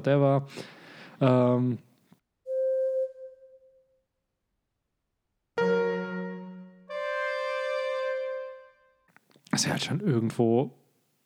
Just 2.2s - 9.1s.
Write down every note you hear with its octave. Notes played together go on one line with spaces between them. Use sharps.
C5
F#3 A#4
C5 D5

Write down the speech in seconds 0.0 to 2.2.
whatever. Ähm,